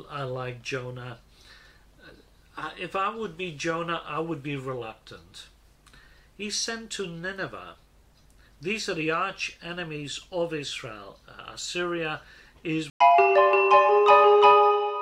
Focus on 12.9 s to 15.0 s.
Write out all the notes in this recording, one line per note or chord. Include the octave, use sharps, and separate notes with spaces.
F5 G#5 B5
G4
D5 G#5 C6
G4
D5 G#5 C6
G#4
D5 G#5 B5 D#6
G#4
D5 G#5 B5 D#6